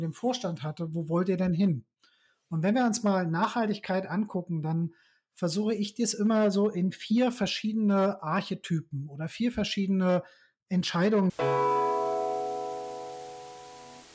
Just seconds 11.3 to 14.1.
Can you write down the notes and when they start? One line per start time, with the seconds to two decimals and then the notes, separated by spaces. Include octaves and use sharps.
11.39 C#3 B3 E4